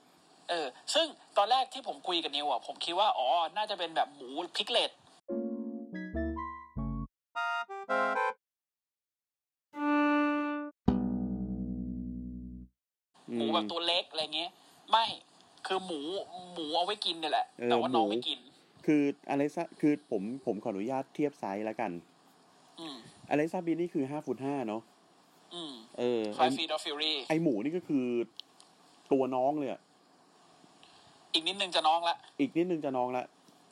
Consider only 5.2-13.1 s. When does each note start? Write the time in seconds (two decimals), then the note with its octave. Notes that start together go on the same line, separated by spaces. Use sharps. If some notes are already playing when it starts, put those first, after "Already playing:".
5.28 A3 A#3 C#4 F4 C#5
5.92 F#3 D#4 G#6 B6
6.13 D2 A#3 E4 E5 A6
6.36 B5 C6 B6
6.76 G1 C#3 A3 C#4 C#6
7.36 F5 A#5 D#6
7.69 G4
7.89 G#3 C4 C5 E5 F5
8.15 A4 B4 C5 G5
9.77 D4
10.88 B1 G3 B3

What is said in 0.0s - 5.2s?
เออ ซึ่ง ตอนแรกที่ผมคุยกับนิวอะผมคิดว่า อ๋อ น่าจะเป็นแบบหมู piglet อืม